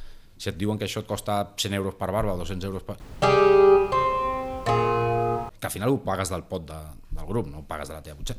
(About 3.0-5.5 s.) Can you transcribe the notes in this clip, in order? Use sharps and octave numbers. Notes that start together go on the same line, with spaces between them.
G3 G4 G#4
C4
A#2 G#4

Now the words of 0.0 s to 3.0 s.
Si et diuen que això et costa 100 euros per barba o 200 euros per...